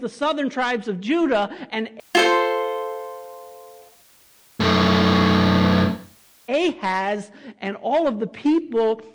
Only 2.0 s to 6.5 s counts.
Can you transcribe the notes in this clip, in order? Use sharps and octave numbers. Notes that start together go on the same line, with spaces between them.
F4 A4 C5
F#2 A3